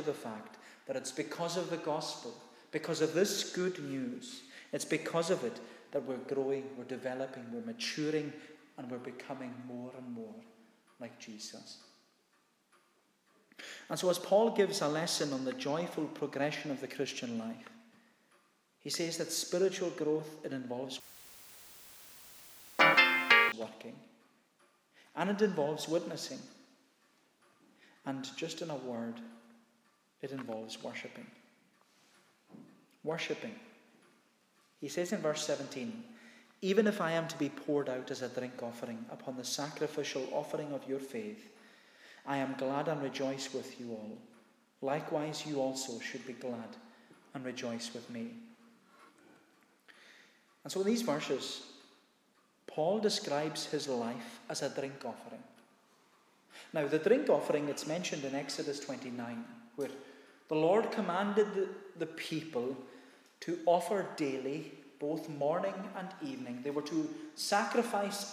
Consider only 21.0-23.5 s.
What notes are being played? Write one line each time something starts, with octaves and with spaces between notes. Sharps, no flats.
D#2 E3 G3 D4 A#4 F#5
C4 F4 C5 F5 A5
A#3 G#4 A#4 C#5